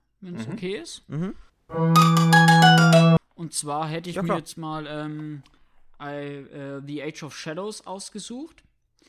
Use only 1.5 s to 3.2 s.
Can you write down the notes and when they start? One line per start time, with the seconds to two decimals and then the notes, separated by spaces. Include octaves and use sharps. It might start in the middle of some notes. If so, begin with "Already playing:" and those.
1.72 E3
1.96 D#6
2.02 D6
2.17 D6
2.33 G#5
2.48 G#5
2.62 F#5
2.78 F5
2.93 E5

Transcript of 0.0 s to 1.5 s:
wenn es mhm. okay ist. Mhm.